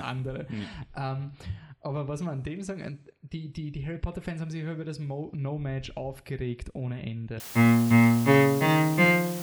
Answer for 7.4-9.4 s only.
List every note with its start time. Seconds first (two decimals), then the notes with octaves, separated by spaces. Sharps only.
7.56 A#2
7.90 A#2
8.27 C#3
8.61 D#3
8.98 F3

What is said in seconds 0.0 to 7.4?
andere. Ähm, aber was man an dem sagen, die, die, die Harry Potter-Fans haben sich über das No-Match aufgeregt ohne Ende.